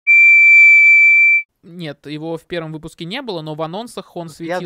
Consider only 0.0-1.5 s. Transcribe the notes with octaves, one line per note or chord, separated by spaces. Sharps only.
D7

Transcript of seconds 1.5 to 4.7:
Нет, его в первом выпуске не было, но в анонсах он светился.